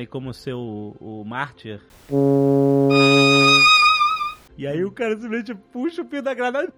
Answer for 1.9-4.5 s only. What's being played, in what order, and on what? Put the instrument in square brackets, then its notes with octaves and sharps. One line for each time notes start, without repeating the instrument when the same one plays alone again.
[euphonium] C#3
[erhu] D#6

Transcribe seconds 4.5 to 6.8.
E aí o cara simplesmente puxa o pio da granada e.